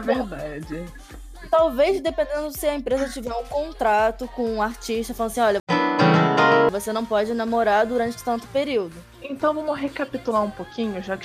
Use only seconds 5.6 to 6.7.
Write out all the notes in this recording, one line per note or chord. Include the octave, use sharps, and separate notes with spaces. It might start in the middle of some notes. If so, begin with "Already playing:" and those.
F#3 B3 D4 E4
C#3 E3 G3 A3 E4 C#5
G#3 F#4 A4
G#3 A#3 F4 A#4 D#5
E4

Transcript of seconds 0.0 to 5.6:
verdade. Talvez, dependendo se a empresa tiver um contrato com um artista, falando assim, olha,